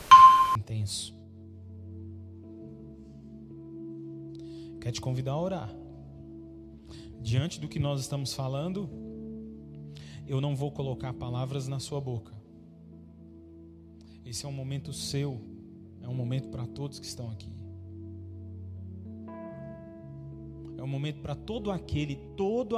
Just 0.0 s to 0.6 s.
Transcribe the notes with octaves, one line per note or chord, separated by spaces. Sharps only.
C6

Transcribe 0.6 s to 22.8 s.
intenso. Quero te convidar a orar. Diante do que nós estamos falando, eu não vou colocar palavras na sua boca. Esse é um momento seu, é um momento para todos que estão aqui. É um momento para todo aquele, todo